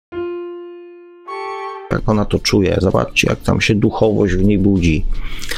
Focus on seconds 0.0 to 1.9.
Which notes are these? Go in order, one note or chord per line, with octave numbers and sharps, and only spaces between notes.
F4
G4 A4 C#6